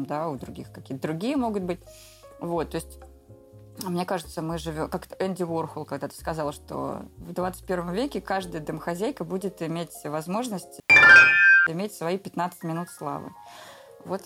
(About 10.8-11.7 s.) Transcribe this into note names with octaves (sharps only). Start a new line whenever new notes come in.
D7
A6
F6
G6
D#7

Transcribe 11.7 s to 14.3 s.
иметь свои 15 минут славы. Вот